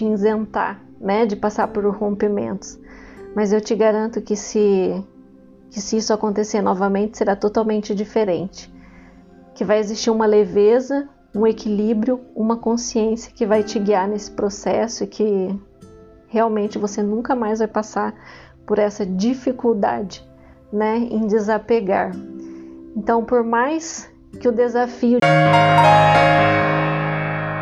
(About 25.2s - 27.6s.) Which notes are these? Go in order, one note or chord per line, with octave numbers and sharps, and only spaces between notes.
D#3 C#5 F5
G#2
F5 A#5
G#1
A#5
D#5 G#5
G#1
D#3 C#5 F5
G#2
G#1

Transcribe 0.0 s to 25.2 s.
isentar né, de passar por rompimentos, mas eu te garanto que se, que se isso acontecer novamente será totalmente diferente que vai existir uma leveza, um equilíbrio, uma consciência que vai te guiar nesse processo e que realmente você nunca mais vai passar por essa dificuldade, né, em desapegar. Então, por mais que o desafio